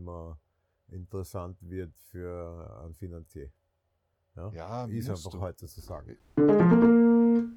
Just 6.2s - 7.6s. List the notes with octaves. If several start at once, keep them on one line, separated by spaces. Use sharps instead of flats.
D3
G#3
F3
A#3
A#3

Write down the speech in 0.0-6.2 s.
man interessant wird für einen Finanzier. Ja, ja ist einfach du. heute zu sagen.